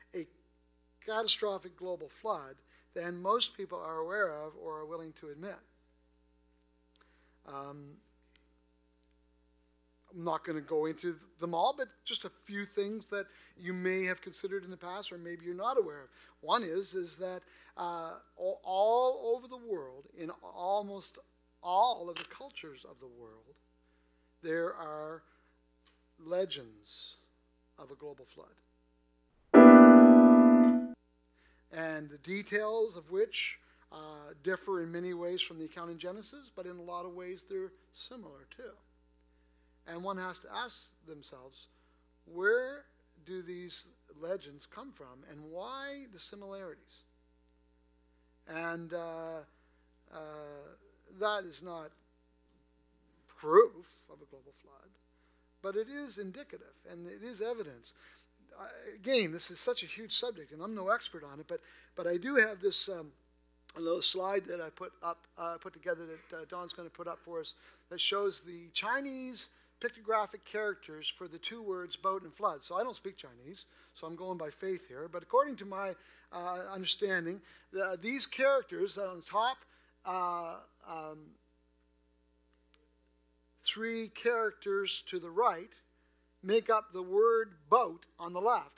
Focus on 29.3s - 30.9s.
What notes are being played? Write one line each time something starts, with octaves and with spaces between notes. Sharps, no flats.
A#3 B3 D4 E4 G4 B4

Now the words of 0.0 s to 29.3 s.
a catastrophic global flood than most people are aware of or are willing to admit. Um, I'm not going to go into them all, but just a few things that you may have considered in the past, or maybe you're not aware of. One is is that uh, all, over the world, in almost all of the cultures of the world, there are legends of a global flood,